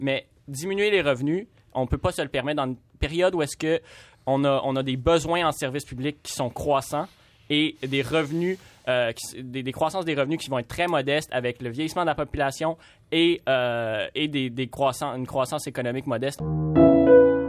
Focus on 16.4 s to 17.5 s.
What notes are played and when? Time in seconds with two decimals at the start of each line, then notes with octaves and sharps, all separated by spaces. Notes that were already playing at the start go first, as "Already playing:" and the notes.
Already playing: D#2
16.75 E2 C#3 E3 E5
17.07 B4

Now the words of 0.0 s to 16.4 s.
Mais diminuer les revenus, on peut pas se le permettre dans période où est-ce que on a, on a des besoins en services publics qui sont croissants et des revenus, euh, des, des, croissances des revenus qui vont être très modestes avec le vieillissement de la population et, euh, et des, des croissance, une croissance économique modeste.